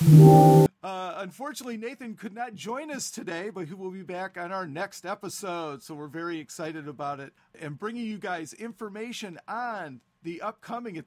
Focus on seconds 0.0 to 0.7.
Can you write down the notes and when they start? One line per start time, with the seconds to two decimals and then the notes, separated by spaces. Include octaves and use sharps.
0.01 E3
0.07 D#3
0.13 D4
0.19 G4
0.25 C4